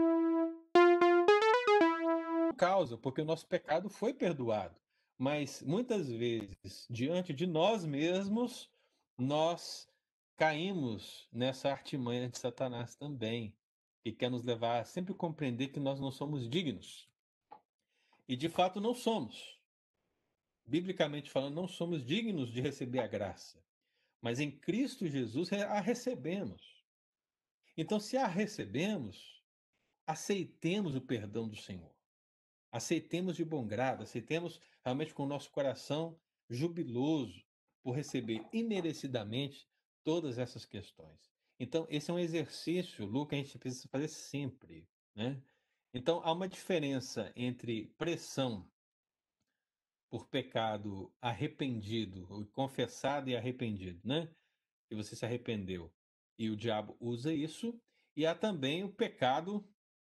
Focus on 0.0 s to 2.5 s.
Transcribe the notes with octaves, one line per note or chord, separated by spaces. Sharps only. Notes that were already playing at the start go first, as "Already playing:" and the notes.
Already playing: E4
F4
F4
G#4
A4
B4
G#4
E4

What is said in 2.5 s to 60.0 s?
causa, porque o nosso pecado foi perdoado. Mas muitas vezes, diante de nós mesmos, nós caímos nessa artimanha de Satanás também, que quer nos levar a sempre compreender que nós não somos dignos. E de fato não somos. Biblicamente falando, não somos dignos de receber a graça. Mas em Cristo Jesus a recebemos. Então, se a recebemos, aceitemos o perdão do Senhor. Aceitemos de bom grado, aceitemos realmente com o nosso coração jubiloso por receber imerecidamente todas essas questões. Então, esse é um exercício, Lu, que a gente precisa fazer sempre. Né? Então, há uma diferença entre pressão por pecado arrependido, confessado e arrependido, né? Que você se arrependeu. E o diabo usa isso. E há também o pecado